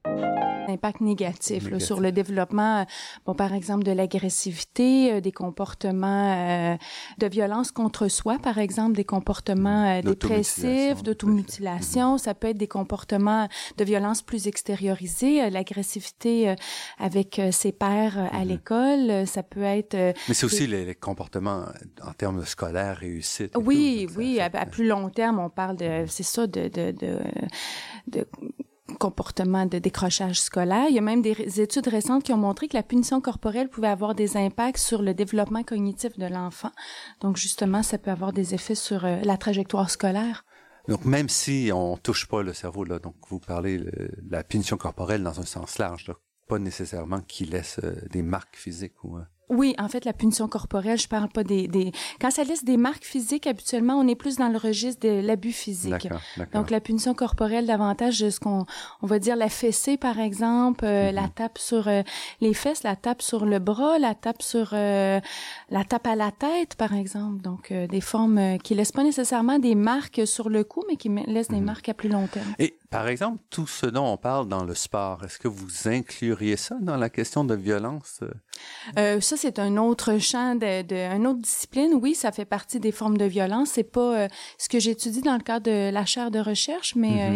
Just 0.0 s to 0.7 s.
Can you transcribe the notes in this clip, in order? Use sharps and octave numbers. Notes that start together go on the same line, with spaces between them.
D#2 D#3 G#3 C4 D#5
F5
G#5
G5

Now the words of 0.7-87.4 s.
impacts négatifs, Là, sur le développement, euh, bon, par exemple, de l'agressivité, euh, des comportements euh, de violence contre soi, par exemple, des comportements dépressifs, d'automutilation. Ça peut être des comportements de violence plus extériorisés, l'agressivité avec ses pairs à mm-hmm. l'école. Ça peut être... Mais c'est aussi les, comportements en termes scolaires réussite. Oui, oui, à, plus long terme, on parle de, c'est ça, de, de de, comportement de décrochage scolaire. Il y a même des études récentes qui ont montré que la punition corporelle pouvait avoir des impacts sur le développement cognitif de l'enfant. Donc justement, ça peut avoir des effets sur euh, la trajectoire scolaire. Donc même si on touche pas le cerveau là, donc vous parlez de la punition corporelle dans un sens large, là, pas nécessairement qui laisse euh, des marques physiques ou. Oui, en fait, la punition corporelle, je parle pas des, des... Quand ça laisse des marques physiques, habituellement, on est plus dans le registre de l'abus physique. Donc, la punition corporelle, davantage de ce qu'on on va dire la fessée, par exemple, euh, la mhm. tape sur euh, les fesses, la tape sur le bras, la tape sur euh, la tape à la tête, par exemple. Donc, des formes qui laissent pas nécessairement des marques sur le cou, mais qui laissent des mhm. marques à plus long terme. Et par exemple, tout ce dont on parle dans le sport, est-ce que vous incluriez ça dans la question de violence? Euh, ça, c'est un autre champ de, de une autre discipline. Oui, ça fait partie des formes de violence. C'est pas euh, ce que j'étudie dans le cadre de la chaire de recherche, mais euh, mhm.